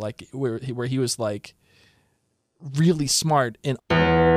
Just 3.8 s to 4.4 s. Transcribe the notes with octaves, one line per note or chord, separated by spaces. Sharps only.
E2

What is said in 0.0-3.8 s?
like where he, where he was like really smart and